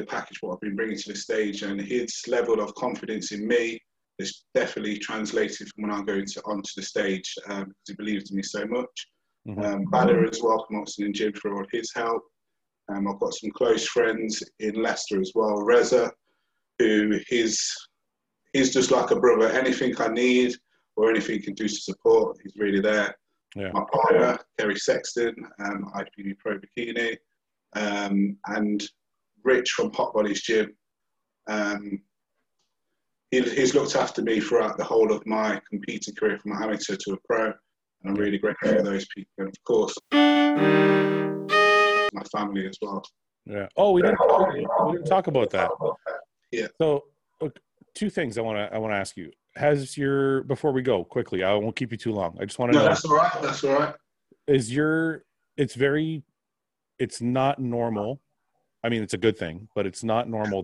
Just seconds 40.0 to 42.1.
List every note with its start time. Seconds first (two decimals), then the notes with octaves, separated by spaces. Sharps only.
40.12 D4 F#5
40.57 D#3 G3
41.50 G#4 D#5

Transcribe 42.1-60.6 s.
my family as well. Yeah. Oh, we didn't. We didn't talk about that. Yeah. So, two things I want to I want to ask you. Has your before we go quickly? I won't keep you too long. I just want to No, know that's all right. That's all right. is your it's very it's not normal. I mean, it's a good thing, but it's not normal